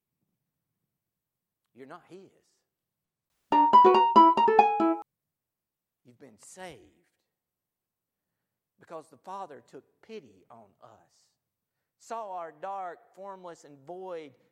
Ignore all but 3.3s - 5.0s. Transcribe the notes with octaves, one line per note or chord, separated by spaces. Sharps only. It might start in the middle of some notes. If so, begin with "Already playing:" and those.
D4 A#5
B5
F#4 B4
A#5
E4 B5
A#5
A4
G#5
E4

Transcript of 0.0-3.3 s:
You're not his.